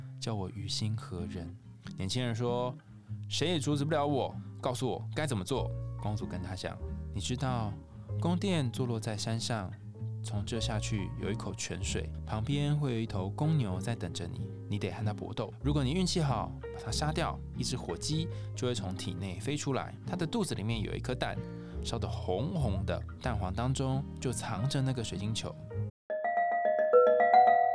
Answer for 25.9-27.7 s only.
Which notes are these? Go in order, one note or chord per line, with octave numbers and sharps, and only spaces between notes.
D#5
F5
F5
F5
D#5
D#5
B4
D#5
F5
F#5
F5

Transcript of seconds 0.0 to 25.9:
叫我于心何忍？”年轻人说：“谁也阻止不了我，告诉我该怎么做。”公主跟他讲：“你知道，宫殿坐落在山上。”从这下去有一口泉水，旁边会有一头公牛在等着你，你得和它搏斗。如果你运气好，把它杀掉，一只火鸡就会从体内飞出来，它的肚子里面有一颗蛋，烧得红红的，蛋黄当中就藏着那个水晶球。